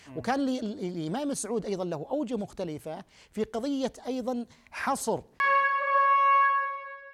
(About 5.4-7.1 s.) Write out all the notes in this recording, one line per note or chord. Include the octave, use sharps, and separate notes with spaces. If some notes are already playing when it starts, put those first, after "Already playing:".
Already playing: C#5
C#5